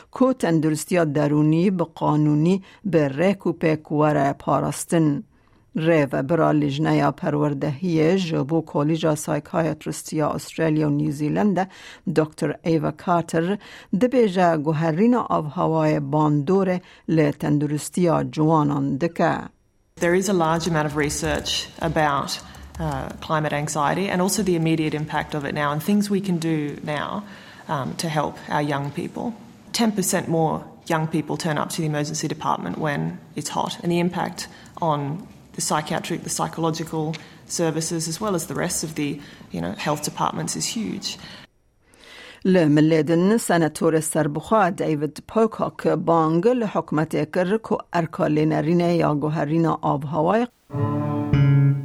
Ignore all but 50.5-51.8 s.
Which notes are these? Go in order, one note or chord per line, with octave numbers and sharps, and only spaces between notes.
A2 D3
C#3